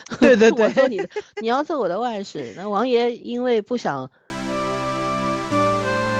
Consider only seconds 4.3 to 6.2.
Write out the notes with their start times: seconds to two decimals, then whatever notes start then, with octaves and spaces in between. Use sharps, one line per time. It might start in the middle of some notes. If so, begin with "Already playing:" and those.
Already playing: C3 G3 E4
4.50 D5
5.50 A2 G3 D4 D5
5.85 C5